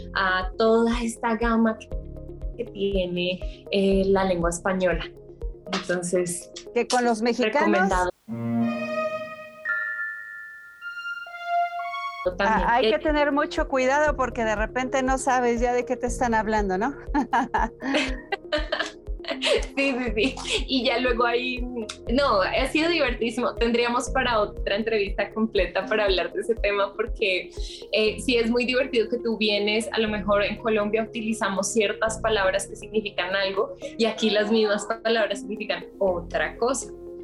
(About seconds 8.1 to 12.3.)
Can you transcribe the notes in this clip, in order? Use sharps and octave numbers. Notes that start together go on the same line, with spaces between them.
A#2
D#5
F6 A6 A#6
F6
F5
C#6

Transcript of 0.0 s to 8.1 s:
a toda esta gama que, tiene eh, la lengua española. Entonces, que con los mexicanos